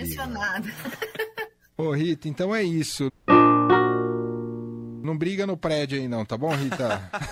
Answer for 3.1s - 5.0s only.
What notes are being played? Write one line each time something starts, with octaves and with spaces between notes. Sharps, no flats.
A#2 D4 D#5
F#4 A#4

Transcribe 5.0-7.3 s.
Não briga no prédio aí, não, tá bom, Rita?